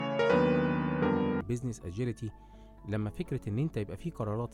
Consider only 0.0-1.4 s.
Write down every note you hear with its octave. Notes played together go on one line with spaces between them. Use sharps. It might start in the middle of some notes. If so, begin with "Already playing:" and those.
Already playing: C#3 E3 A3 C#5
A#4
D#2 D#3 F#3 B3 D4 B4
F2 D3 G3 B3 A#4